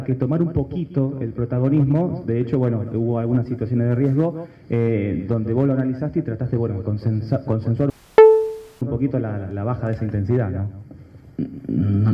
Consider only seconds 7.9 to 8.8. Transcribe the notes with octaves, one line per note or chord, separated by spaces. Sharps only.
A4